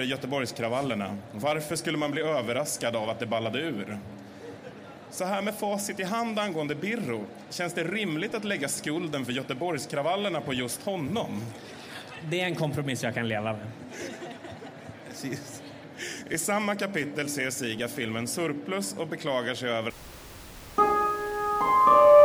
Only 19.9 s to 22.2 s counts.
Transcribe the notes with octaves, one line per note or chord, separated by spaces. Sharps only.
G#4
C6
D5